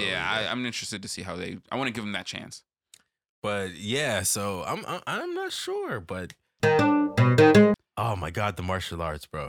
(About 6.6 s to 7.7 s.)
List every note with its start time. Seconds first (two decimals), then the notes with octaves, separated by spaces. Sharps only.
6.63 D#3
6.79 D4
7.18 B2
7.38 D#3
7.55 G#3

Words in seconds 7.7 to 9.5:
oh my god, the martial arts, bro!